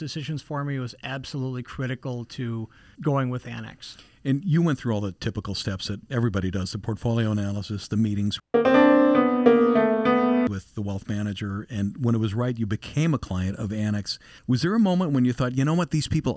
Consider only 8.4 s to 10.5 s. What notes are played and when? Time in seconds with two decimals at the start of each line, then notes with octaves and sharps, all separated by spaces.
8.54 A#3
8.65 C4
8.74 D4
9.15 B3
9.46 A#3
9.75 A3
10.05 B3